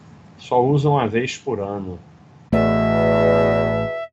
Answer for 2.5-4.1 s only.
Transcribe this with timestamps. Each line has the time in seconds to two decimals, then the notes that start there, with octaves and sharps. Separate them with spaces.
2.52 A1 E2 B2 A3 E5